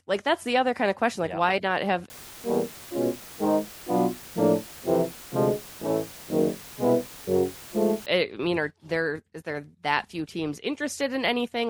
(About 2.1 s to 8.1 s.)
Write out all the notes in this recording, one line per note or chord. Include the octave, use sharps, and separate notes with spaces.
E2 B2 G3 A#3
B2 G#3 C#4 F4
G#2 D#3 G#3
B2 F#3 B3 D4 F4
A2 F3 A#3 D4
F2 C3 E3
D2 C3 F3 G#3
A1 A2 E3 A3 C#4
F#1 F#2 D#3
C2 B2 G#3 B3 E4
F#2 C#3 F#3
G#2 F3 A3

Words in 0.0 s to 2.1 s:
Like that's the other kind of question. Like Yeah. why not have?